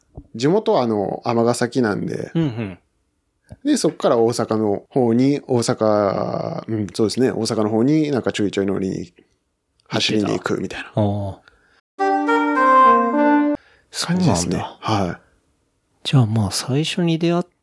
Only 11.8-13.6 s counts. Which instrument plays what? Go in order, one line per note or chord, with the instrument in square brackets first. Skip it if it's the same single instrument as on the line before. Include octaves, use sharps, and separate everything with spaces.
[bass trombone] D4 [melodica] G4
[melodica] A#4
[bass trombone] C4 [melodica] C5
[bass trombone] A#3
D4